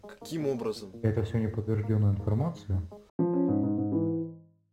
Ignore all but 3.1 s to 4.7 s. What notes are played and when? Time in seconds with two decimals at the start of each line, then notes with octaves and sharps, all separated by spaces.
3.19 F3
3.33 C#4
3.48 G#2
3.63 G#2
3.78 G#2
3.92 E3